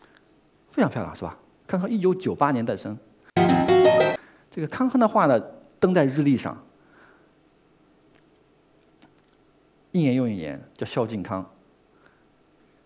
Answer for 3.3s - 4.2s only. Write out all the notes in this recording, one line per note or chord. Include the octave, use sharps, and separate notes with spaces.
D#2 F3 F4 G4 E5 F#5
D#2 C4
F#4 F5
A#2 D#5 A5
G2 D#3 C5 E5 G5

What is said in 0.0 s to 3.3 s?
非常漂亮是吧？康康一九九八年诞生，